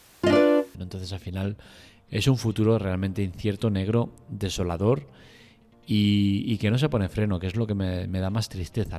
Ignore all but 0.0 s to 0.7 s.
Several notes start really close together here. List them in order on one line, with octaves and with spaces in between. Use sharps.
F4 D#5 D4 D5 B4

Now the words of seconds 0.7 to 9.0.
Entonces al final es un futuro realmente incierto, negro, desolador y, que no se pone freno, que es lo que me, me da más tristeza,